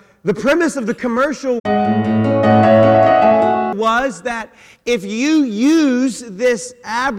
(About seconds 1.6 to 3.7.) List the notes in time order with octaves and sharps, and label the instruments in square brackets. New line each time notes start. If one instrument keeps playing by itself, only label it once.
[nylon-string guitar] G#3 [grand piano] D#5 F#5
[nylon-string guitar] A2
A2
C#4
[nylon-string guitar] A2 [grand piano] D#5 F#5
[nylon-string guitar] A2 [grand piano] C#5 E5
[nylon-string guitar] C#4 [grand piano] F#5
[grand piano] E5
[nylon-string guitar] C#4 [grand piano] D#5 F#5
[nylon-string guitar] A3 [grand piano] E5 G#5
[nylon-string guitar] F#4